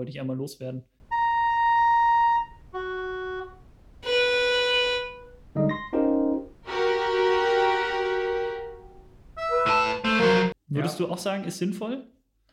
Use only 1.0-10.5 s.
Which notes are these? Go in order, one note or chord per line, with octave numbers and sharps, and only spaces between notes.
A#5
F#4
B4
D3 G3 G#3 D#4 D#5
C6 A#6
C#4 D#4 F4 G4 A#4 C5
F#4 G4 A#4
E5
B4
A2 A5
A3 C5
F3 F#3 A#4